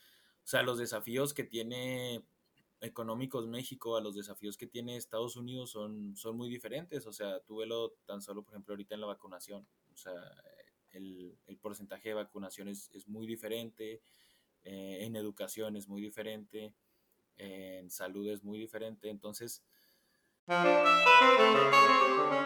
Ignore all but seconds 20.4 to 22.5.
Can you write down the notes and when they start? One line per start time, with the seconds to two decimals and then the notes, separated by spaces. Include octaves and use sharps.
20.50 F3
20.64 D4
20.84 E5
21.06 B4
21.21 C4
21.38 A3
21.54 C#3
21.72 C#5
21.87 C4
22.00 G4
22.17 D3
22.30 C#4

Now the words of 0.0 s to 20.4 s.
o sea, los desafíos que tiene económicos México a los desafíos que tiene Estados Unidos son, son muy diferentes. O sea, tú velo tan solo, por ejemplo, ahorita en la vacunación. O sea, el, porcentaje de vacunación es, muy diferente, eh, en educación es muy diferente en salud es muy diferente. Entonces,